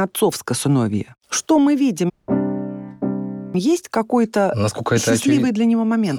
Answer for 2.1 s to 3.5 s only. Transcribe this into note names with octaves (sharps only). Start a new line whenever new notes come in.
C3 G3 D4
C3 G3 D4